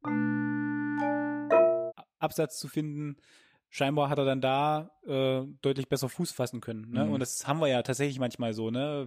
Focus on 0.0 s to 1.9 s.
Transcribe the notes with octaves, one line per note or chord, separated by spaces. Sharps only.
B2 A3 D4
D5 G#5 A5
F4 A#4 E5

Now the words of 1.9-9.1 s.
Absatz zu finden, scheinbar hat er dann da äh, deutlich besser Fuß fassen können. Ne? Mhm. Und das haben wir ja tatsächlich manchmal so, ne?